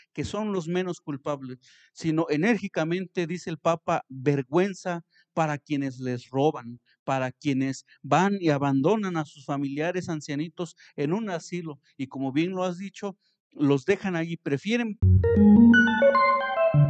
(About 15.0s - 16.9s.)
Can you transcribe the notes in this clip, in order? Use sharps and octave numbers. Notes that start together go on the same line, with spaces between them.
F#2
A#4
G#3
A#3
F#6
A5
C#5
C6
G5
E5
D3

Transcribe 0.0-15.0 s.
que son los menos culpables, sino enérgicamente, dice el Papa, vergüenza para quienes les roban, para quienes van y abandonan a sus familiares ancianitos en un asilo. Y como bien lo has dicho, los dejan allí, prefieren